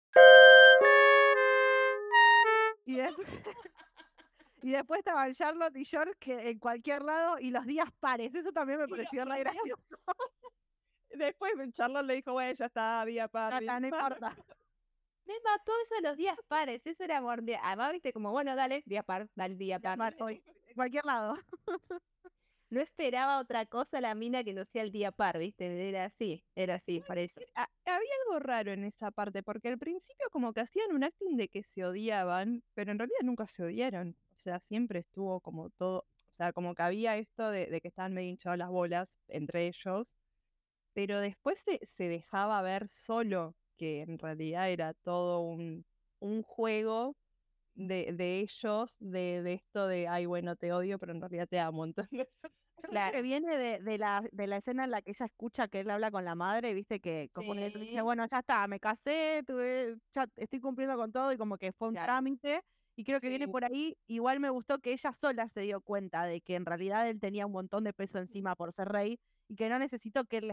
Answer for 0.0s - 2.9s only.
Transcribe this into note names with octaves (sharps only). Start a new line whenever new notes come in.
C5 D#5 F5 G6
G#4 C#5 A6
C5
A#5
A4